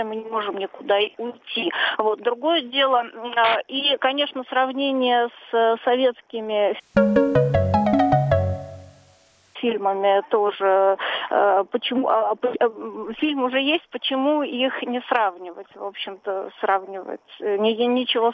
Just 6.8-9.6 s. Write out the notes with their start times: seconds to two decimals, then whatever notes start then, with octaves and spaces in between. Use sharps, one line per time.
6.96 G#3 A#4 C#5
7.16 C#4 A#4 C#5
7.35 C#3 B4 D#5
7.54 F#2 C#5 E5
7.74 G#3 E5 G#5
7.86 D#5 F#5
7.93 C#4 E5
7.99 D#5 F#5
8.12 C#3 D#5 F#5
8.31 F#2 C#5 E5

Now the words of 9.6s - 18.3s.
фильмами тоже, а, почему, а, фильм уже есть, почему их не сравнивать, в общем-то, сравнивать. Ничего